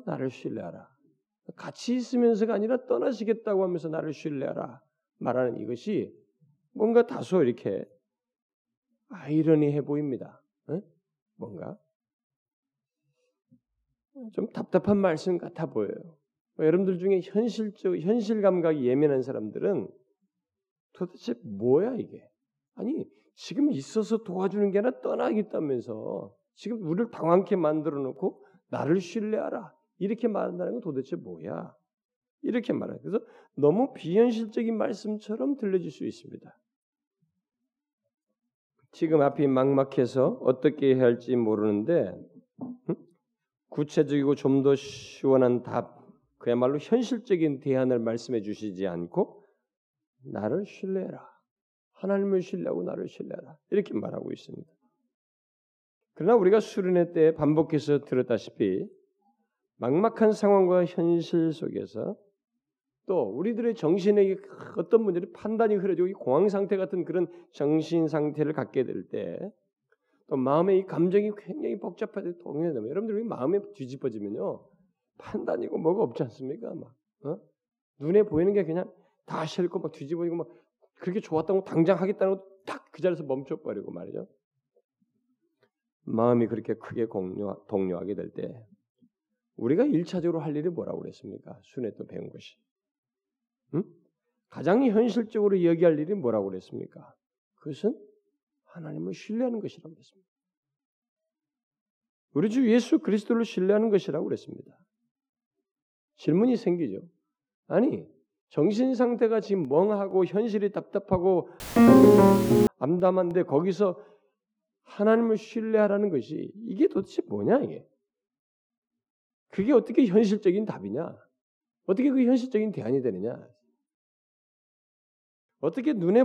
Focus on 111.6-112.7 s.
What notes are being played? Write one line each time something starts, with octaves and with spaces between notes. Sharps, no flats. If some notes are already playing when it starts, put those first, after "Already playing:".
A#3
A#2 G3 C4 C#4 G#4
G#3
G3
A#2 G#3